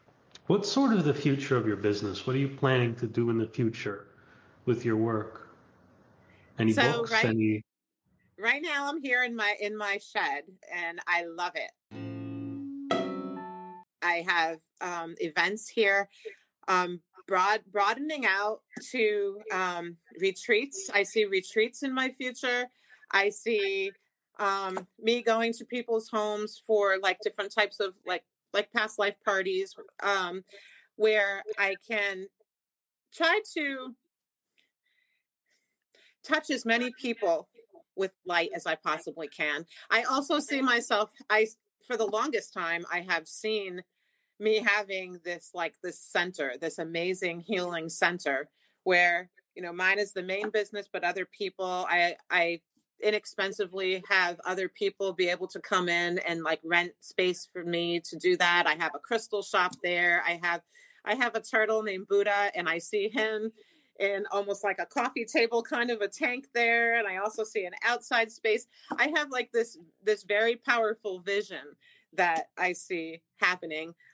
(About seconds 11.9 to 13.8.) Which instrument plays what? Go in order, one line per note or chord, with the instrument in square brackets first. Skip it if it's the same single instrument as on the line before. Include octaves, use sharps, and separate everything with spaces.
[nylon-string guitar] A2 F3 [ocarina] C#4
[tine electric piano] E3 G3 C4 [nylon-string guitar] F#3 [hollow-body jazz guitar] E5
[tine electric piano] A5